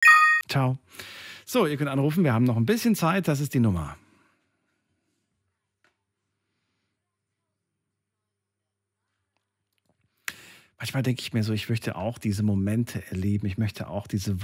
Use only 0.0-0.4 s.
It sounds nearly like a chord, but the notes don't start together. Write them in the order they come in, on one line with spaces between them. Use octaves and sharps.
A#6 D#7 D#6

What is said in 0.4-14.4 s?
Ciao. So, ihr könnt anrufen. Wir haben noch ein bisschen Zeit. Das ist die Nummer. Manchmal denke ich mir so, ich möchte auch diese Momente erleben, ich möchte auch diese